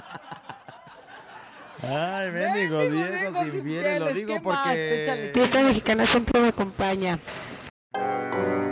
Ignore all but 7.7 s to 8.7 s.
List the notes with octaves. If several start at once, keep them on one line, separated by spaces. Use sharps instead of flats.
G2 B2 G#4 C5 G5
G2 F#3 B4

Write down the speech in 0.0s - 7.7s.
Ay, mendigos viejos viejos infieles, lo digo porque... Dieta mexicana siempre me acompaña.